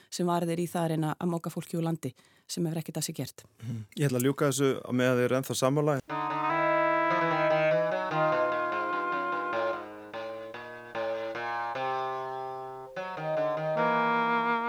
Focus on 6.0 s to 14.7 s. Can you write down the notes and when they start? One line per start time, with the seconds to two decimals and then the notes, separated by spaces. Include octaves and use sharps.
6.09 D3 D#4
6.30 D3
6.42 D#4
6.50 D#3 E4
7.10 F3
7.21 E3
7.31 D#3
7.50 D#3
7.71 E3
7.91 F#3
8.11 D#3 F4
8.32 B2
8.52 A#2
8.72 G#2
8.93 G2
9.12 F#2
9.32 G2
9.53 A2
9.73 G#2
10.14 A2
10.54 A#2
10.95 A2
11.35 A#2
11.75 C3
12.96 F#3
13.17 D#3
13.37 D3
13.57 D#3
13.77 E3 A#3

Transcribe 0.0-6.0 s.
sem varðir í það að reyna að móka fólki úr landi sem hefur ekkert að sé gert. Mm. Ég ætla að ljúka þessu með að þið eru ennþá sammála.